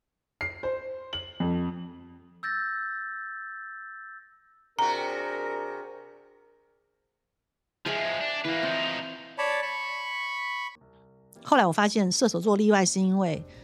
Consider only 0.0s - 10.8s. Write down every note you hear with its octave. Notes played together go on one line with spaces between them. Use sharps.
C7
C5
F#7
F2
E6 G6 A6 A#6
C3 D4 F#4 G#4 A#4 A#5
F3 G#3 G#4 E5 G#5
D4
E3 A#3 B4
F3 C4 D#4
C#5 D5 A5 B5
B5 C#6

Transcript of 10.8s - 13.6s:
后来我发现射手座例外，是因为